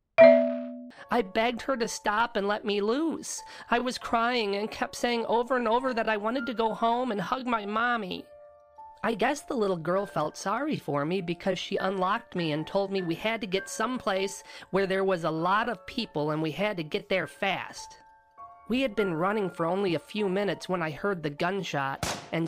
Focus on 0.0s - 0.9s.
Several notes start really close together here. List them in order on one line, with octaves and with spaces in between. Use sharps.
E5 B3 D5